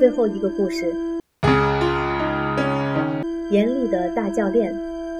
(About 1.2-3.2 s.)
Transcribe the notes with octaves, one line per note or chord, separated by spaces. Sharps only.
C#2 C#3 G#4
F4
D#4
C#4
D#3 C#4